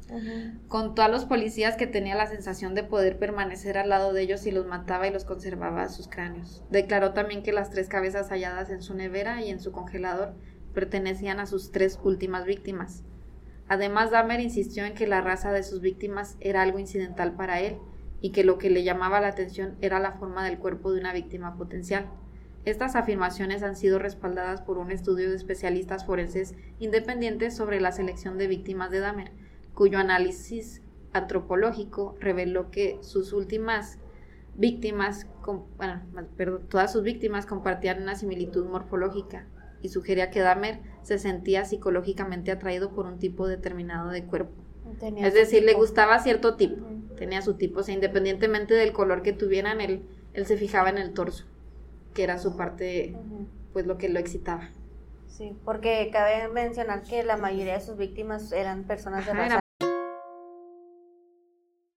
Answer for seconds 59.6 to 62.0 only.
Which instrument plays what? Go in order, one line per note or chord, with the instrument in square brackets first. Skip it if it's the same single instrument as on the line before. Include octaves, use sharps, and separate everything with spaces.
[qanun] F4 C#5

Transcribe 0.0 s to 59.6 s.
Ujú. Contó a los policías que tenía la sensación de poder permanecer al lado de ellos y los mataba y los conservaba a sus cráneos. Declaró también que las tres cabezas halladas en su nevera y en su congelador pertenecían a sus tres últimas víctimas. Además, Dahmer insistió en que la raza de sus víctimas era algo incidental para él y que lo que le llamaba la atención era la forma del cuerpo de una víctima potencial. Estas afirmaciones han sido respaldadas por un estudio de especialistas forenses independientes sobre la selección de víctimas de Dahmer, cuyo análisis antropológico reveló que sus últimas víctimas, bueno, perdón, todas sus víctimas compartían una similitud morfológica y sugería que Dahmer se sentía psicológicamente atraído por un tipo determinado de cuerpo. Tenía Es decir, le gustaba cierto tipo. Tenía su tipo, o sea, independientemente del color que tuvieran, él, él se fijaba en el torso, que era su parte, pues lo que lo excitaba. Sí, porque cabe mencionar que la mayoría de sus víctimas eran personas de Ajá, raza